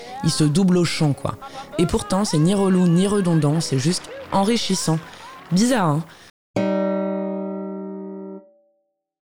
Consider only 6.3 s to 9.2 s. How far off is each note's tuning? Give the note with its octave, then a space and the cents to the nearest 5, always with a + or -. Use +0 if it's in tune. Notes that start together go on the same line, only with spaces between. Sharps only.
G3 -25 D#4 +0